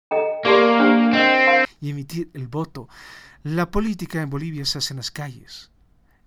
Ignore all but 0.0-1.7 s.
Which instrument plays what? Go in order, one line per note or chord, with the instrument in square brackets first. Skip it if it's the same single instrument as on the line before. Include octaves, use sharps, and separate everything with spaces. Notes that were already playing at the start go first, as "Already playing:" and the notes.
[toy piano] A4 D#5 G5 A#5
[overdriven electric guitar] A#3 [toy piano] G4 D5 A5 C6
[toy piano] D4 G4 C5 G5 A#5
[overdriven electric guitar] C4 [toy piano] A#4 D#5 G5
[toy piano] A#4 F5 A5 C6